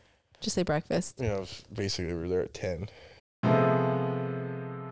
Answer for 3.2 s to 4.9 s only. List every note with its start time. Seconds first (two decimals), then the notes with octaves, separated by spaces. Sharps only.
3.43 C3 F3 G#3 A3 B3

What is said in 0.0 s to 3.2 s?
Just say breakfast. You know, basically we were there at ten,